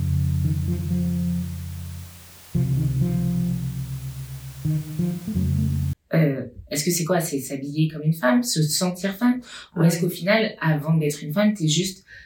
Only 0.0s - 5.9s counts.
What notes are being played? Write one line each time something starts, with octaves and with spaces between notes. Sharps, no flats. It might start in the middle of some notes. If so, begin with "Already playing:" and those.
Already playing: F2 C#3
D#3
F3
F3
C#2 C3 F3
D#3
F3
D#3
F3
A3
F2 C#3 F#3
A3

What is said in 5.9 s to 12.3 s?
euh, est-ce que c'est quoi? C'est s'habiller comme une femme, se sentir femme? Ou est-ce qu'au final, avant d'être une femme, t'es juste